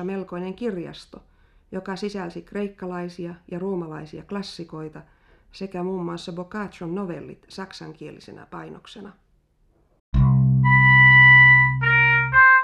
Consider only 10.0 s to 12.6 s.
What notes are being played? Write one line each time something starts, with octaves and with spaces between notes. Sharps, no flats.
C2
B5
A#4
C5